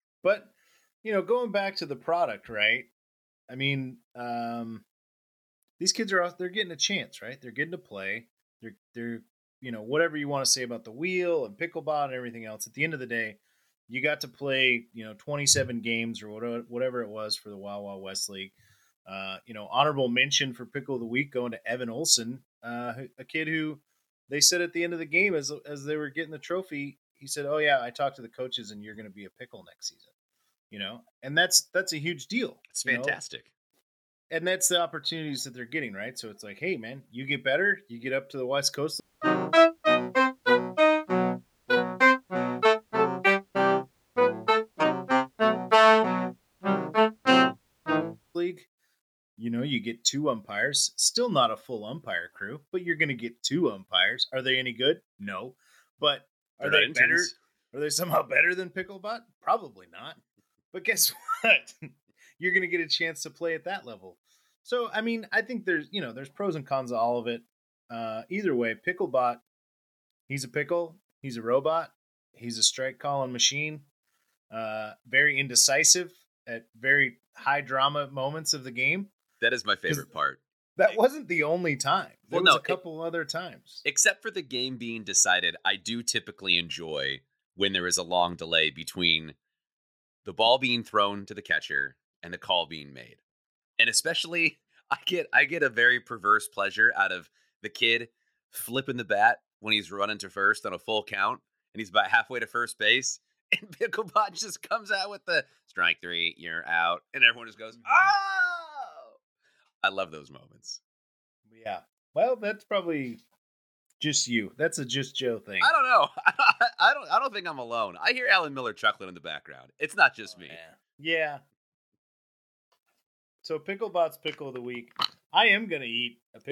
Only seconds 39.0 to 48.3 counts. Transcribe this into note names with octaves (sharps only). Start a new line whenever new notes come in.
C3 D#3 F#3 D#4 D#5
E4 E5
B2 F#3 D#4 D#5
C4 C5
B2 F#3 B3 B4
D#4 D#5
B2 F#3
B2 B3 B4
F#3
C4 C5
B2 F#3
A3 A4
C3 F#3 A3 A4
G3 G4
C3 E3 G3 G4
A2 F#3 B3 B4
A3 A4
C3 D#3 F#3 D#4
C3 C4
B2 F#3 A3
A3
B2 F#3
C3 D#3 F#3 G3
A3
A2 C3 F#3 C4
A2 D#3 E3 D#4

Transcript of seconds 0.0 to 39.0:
But you know, going back to the product, right? I mean, um, these kids are out, they're getting a chance, right? They're getting to play. They're they're you know whatever you want to say about the wheel and picklebot and everything else. At the end of the day, you got to play you know 27 games or whatever whatever it was for the Wild Wild West League. Uh, you know, honorable mention for pickle of the week going to Evan Olson, uh, a kid who they said at the end of the game as as they were getting the trophy, he said, "Oh yeah, I talked to the coaches, and you're going to be a pickle next season." You know, and that's that's a huge deal. It's you know? fantastic. and that's the opportunities that they're getting, right? So it's like, hey, man, you get better, you get up to the West Coast